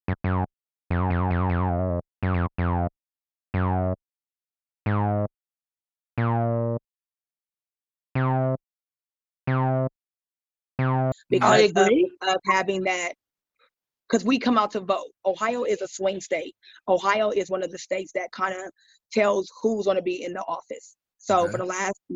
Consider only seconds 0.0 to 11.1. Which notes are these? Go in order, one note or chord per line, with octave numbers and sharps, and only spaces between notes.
F#2
F#2
F2
F#2
F2
F#2
F2
F#2
F2
F#2
F2
F#2
F2
F#2
F2
F2
F#2
G#2
A#2
C3
C3
C3